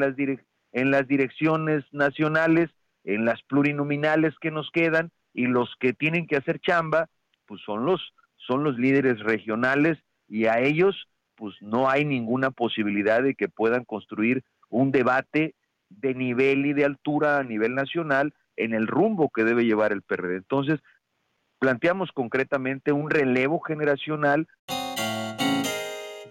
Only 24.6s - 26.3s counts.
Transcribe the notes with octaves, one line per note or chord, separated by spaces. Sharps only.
F#3 C4 D#6
A2 F#3 F5 G5 B5
A1 C#3 C4 C#4 F#5 A#5
G#4 A#4 C5 D#5 G5